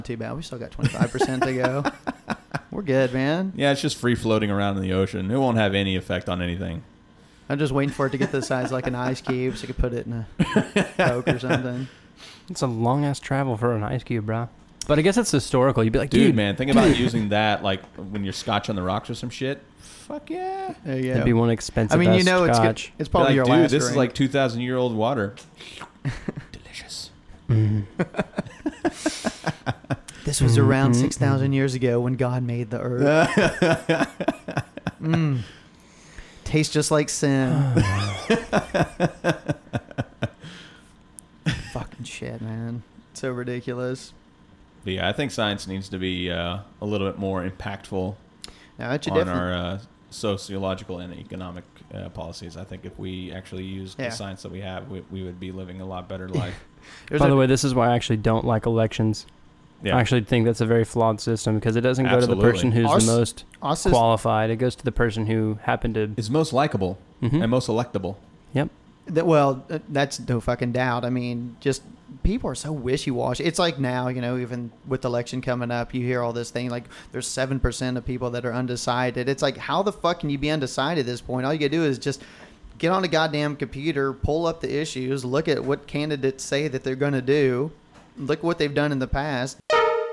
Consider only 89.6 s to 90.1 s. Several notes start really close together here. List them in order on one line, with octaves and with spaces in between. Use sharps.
D#5 A#4 A4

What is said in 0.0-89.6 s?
too bad. We still got twenty five percent to go. We're good, man. Yeah, it's just free floating around in the ocean. It won't have any effect on anything. I'm just waiting for it to get the size like an ice cube, so I could put it in a coke or something. It's a long ass travel for an ice cube, bro. But I guess it's historical. You'd be like, dude, dude, man, think about using that like when you're scotch on the rocks or some shit. Fuck yeah. There you That'd go. be one expensive. I mean, you ass know, it's good. scotch. it's Be probably like, your dude, last. this is like 2,000 year old water. Delicious. This was around Mhm, six thousand years ago when God made the earth. mm. Tastes just like sin. Fucking shit, man. So ridiculous. But yeah, I think science needs to be uh, a little bit more impactful Now, that on definitely. our uh, sociological and economic uh, policies. I think if we actually used Yeah. the science that we have, we, we would be living a lot better life. By a- the way, this is why I actually don't like elections. Yeah. I actually think that's a very flawed system because it doesn't go to the person who's Ours- the most Us qualified. It goes to the person who happened to. is most likable Mhm. and most electable. Yep. That, well, uh, that's no fucking doubt. I mean, just people are so wishy washy. It's like now, you know, even with the election coming up, you hear all this thing like there's seven percent of people that are undecided. It's like how the fuck can you be undecided at this point? All you gotta do is just get on a goddamn computer, pull up the issues, look at what candidates say that they're gonna do. Look what they've done in the past.